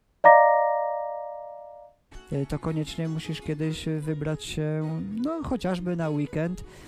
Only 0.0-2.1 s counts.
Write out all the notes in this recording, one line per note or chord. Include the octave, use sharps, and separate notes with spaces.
D5 D#5 F5 A#5 D6 A#6